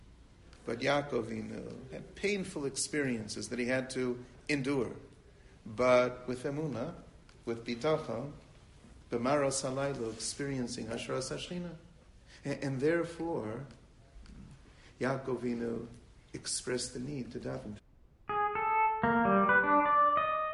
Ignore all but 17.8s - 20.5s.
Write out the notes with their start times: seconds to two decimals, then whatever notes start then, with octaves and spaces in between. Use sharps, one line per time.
18.29 G#4
18.55 A4
19.03 A#3
19.25 G3
19.49 B4
19.63 D4
19.86 D5
20.17 D#5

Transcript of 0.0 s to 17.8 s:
But Yaakov Inu had painful experiences that he had to endure. But with Emuna, with Bitachon, B'maro Salaylo, experiencing Hashras Hashchina. And, and therefore, Yaakov Inu expressed the need to daven